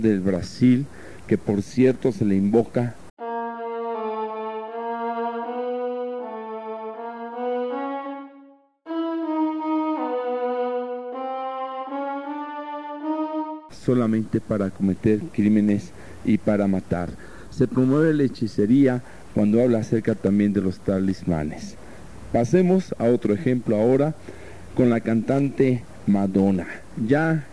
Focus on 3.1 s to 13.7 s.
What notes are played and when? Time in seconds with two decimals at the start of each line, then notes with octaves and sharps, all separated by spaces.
3.19 A#3
3.57 A#3
3.94 A3
4.32 A3
4.70 A#3
5.45 B3
6.21 A3
6.96 A#3
7.34 B3
7.72 C#4
8.87 E4
9.25 D#4
9.62 D#4
9.99 B3
11.13 C4
11.89 C#4
12.26 D4
13.02 D#4